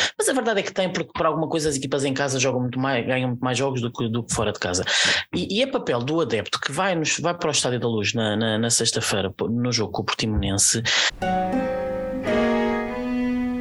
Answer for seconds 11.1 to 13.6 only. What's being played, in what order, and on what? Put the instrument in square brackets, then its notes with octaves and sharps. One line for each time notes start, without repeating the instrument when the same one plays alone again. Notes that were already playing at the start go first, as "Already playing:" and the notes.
[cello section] G#2 F#3 [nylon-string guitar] F#4 C#5 F#5
[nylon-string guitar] C4
[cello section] A#3 F#4 G#4 [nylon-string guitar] B4 D#5
[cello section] B3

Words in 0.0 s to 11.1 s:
Mas a verdade é que tem, porque por alguma coisa as equipas em casa jogam muito mais, ganham muito mais jogos do que, do que fora de casa. E, e é papel do adepto que vai, nos, vai para o Estádio da Luz na, na, na sexta-feira no jogo com o Portimonense